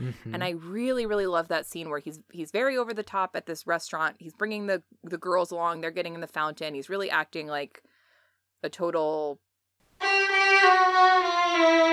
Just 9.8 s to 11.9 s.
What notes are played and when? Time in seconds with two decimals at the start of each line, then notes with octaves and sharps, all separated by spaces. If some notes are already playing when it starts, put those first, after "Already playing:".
10.02 G4
10.32 G4
10.63 F#4
10.93 F#4
11.23 F4
11.54 E4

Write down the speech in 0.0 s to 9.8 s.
Mm-hmm. And I really really love that scene where he's he's very over the top at this restaurant. He's bringing the the girls along, they're getting in the fountain. He's really acting like a total